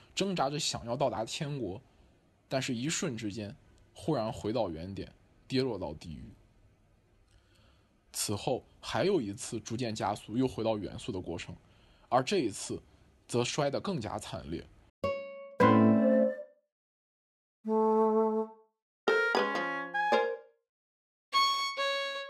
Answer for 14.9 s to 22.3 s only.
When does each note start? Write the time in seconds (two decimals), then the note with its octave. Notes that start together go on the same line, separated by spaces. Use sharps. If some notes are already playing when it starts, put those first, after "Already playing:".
15.04 C#5
15.60 A2 A3 C4 C#4 B4 D5 C6
16.02 C5
17.65 A3
19.08 A4 A#4 C5
19.35 G#3 C#4 B4 B5
19.55 F3
19.94 G#5
20.12 A#4 C5 D5
21.33 C#6
21.77 C#5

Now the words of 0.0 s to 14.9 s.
挣扎着想要到达天国，但是一瞬之间，忽然回到原点，跌落到地狱。此后还有一次逐渐加速，又回到原速的过程，而这一次，则摔得更加惨烈，